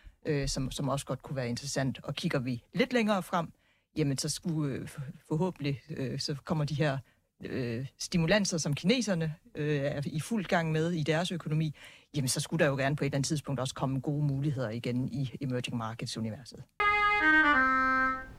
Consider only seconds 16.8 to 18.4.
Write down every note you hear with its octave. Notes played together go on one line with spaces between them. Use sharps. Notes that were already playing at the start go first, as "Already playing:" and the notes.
Already playing: G#4
D#4
D#4
D4
C4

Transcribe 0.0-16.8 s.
øh, som, som også godt kunne være interessant. Og kigger vi lidt længere frem, jamen så skulle øh, forhåbentlig, øh, så kommer de her øh, stimulanser, som kineserne øh, er i fuld gang med i deres økonomi, jamen så skulle der jo gerne på et eller andet tidspunkt også komme gode muligheder igen i emerging markets-universet.